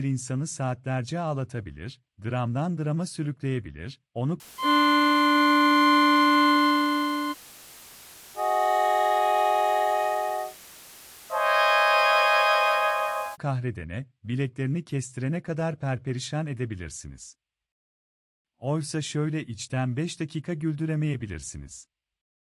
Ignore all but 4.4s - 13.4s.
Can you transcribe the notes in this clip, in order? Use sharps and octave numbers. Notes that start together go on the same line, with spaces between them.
D4 C6
F#4 G#4 D#5
C5 C#5 D#5 E5 G#5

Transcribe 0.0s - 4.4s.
insanı saatlerce ağlatabilir, dramdan drama sürükleyebilir, onu